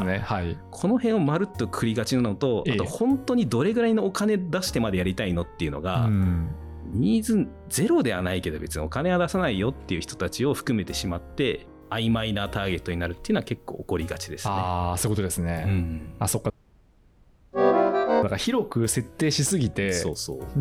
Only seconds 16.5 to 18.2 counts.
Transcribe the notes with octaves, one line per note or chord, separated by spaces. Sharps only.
C3 G3 B3 G4 C#5
G3 E4 F4
G4 G5
A#3 D#4 C5 F#5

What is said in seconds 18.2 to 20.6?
だから広く設定しすぎて、そうそう。